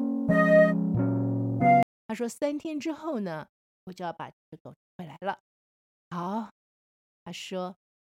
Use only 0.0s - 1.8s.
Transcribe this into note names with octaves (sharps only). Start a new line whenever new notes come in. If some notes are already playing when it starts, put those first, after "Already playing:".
Already playing: A#3 C#4
F3 G#3 C#4 D#5
A#2 F#3 C#4
C#3 F#3 B3 F5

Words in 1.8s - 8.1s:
他说三天之后呢，我就要把这只狗回来了。好，他说，